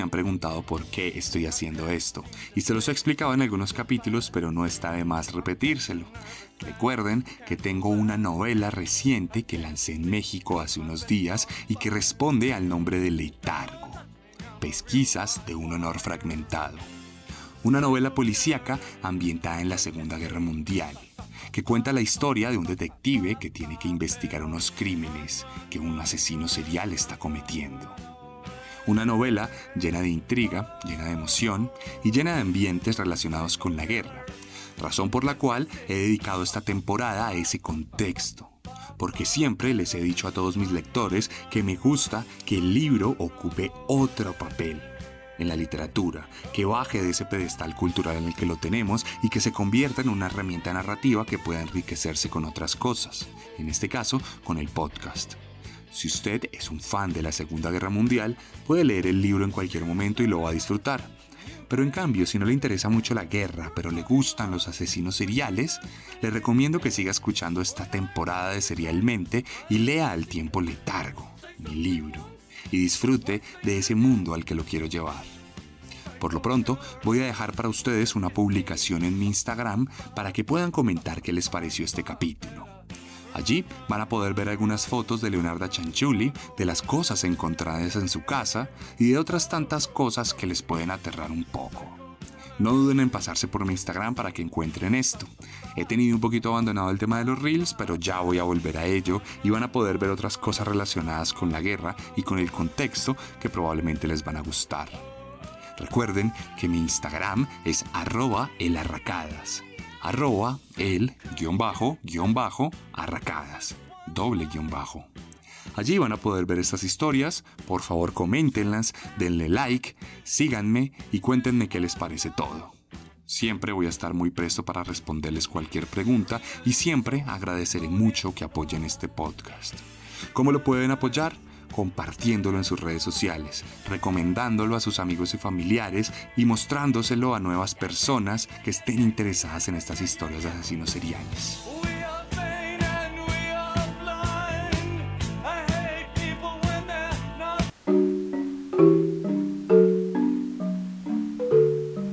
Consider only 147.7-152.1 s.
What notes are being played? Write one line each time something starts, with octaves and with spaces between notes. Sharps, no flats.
G3 D4 F#4
C#4
F#4
E3 E4 G4
G3 D4
F#3 F#4 A4
B3 D4
F#3
A3 D4
B4
D3 F#4 A4
G3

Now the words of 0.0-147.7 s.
han preguntado por qué estoy haciendo esto, y se los he explicado en algunos capítulos, pero no está de más repetírselo. Recuerden que tengo una novela reciente que lancé en México hace unos días y que responde al nombre de Letargo, Pesquisas de un honor fragmentado. Una novela policíaca ambientada en la Segunda Guerra Mundial, que cuenta la historia de un detective que tiene que investigar unos crímenes que un asesino serial está cometiendo. Una novela llena de intriga, llena de emoción y llena de ambientes relacionados con la guerra, razón por la cual he dedicado esta temporada a ese contexto. Porque siempre les he dicho a todos mis lectores que me gusta que el libro ocupe otro papel en la literatura, que baje de ese pedestal cultural en el que lo tenemos y que se convierta en una herramienta narrativa que pueda enriquecerse con otras cosas, en este caso con el podcast. Si usted es un fan de la Segunda Guerra Mundial, puede leer el libro en cualquier momento y lo va a disfrutar. Pero en cambio, si no le interesa mucho la guerra, pero le gustan los asesinos seriales, le recomiendo que siga escuchando esta temporada de Serialmente y lea al tiempo Letargo, mi libro, y disfrute de ese mundo al que lo quiero llevar. Por lo pronto, voy a dejar para ustedes una publicación en mi Instagram para que puedan comentar qué les pareció este capítulo. Allí van a poder ver algunas fotos de Leonardo Chanchuli, de las cosas encontradas en su casa y de otras tantas cosas que les pueden aterrar un poco. No duden en pasarse por mi Instagram para que encuentren esto. He tenido un poquito abandonado el tema de los reels, pero ya voy a volver a ello y van a poder ver otras cosas relacionadas con la guerra y con el contexto que probablemente les van a gustar. Recuerden que mi Instagram es arroba elarracadas arroba el guion bajo guion bajo arracadas, doble guion bajo. Allí van a poder ver estas historias, por favor coméntenlas, denle like, síganme y cuéntenme qué les parece todo. Siempre voy a estar muy presto para responderles cualquier pregunta y siempre agradeceré mucho que apoyen este podcast. ¿Cómo lo pueden apoyar? Compartiéndolo en sus redes sociales, recomendándolo a sus amigos y familiares y mostrándoselo a nuevas personas que estén interesadas en estas historias de asesinos seriales.